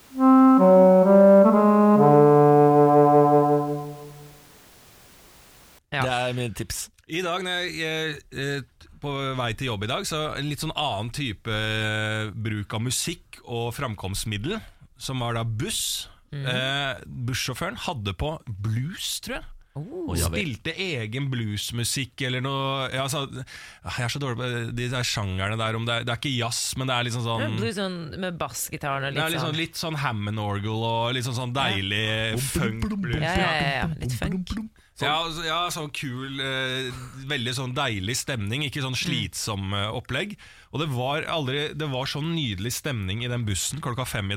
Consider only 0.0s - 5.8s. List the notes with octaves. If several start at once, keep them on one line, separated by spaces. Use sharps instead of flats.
C4
F#3
G3
A3
G#3
D3